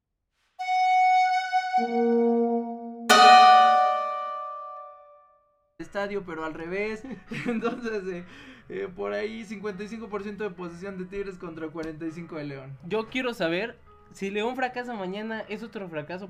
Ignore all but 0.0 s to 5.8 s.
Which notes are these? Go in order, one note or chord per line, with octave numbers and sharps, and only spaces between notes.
F#5
A#3
D5 D#5 F#5